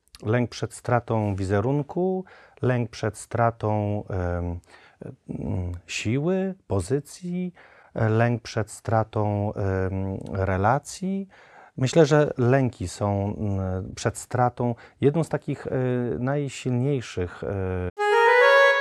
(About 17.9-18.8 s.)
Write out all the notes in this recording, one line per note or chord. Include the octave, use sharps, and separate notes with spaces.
G#4
A#4
B4
C#5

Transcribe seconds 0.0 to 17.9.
Lęk przed stratą wizerunku, lęk przed stratą em, em, siły, pozycji, e, lęk przed stratą em, relacji. Myślę, że lęki są mm, przed stratą jedną z takich e, najsilniejszych,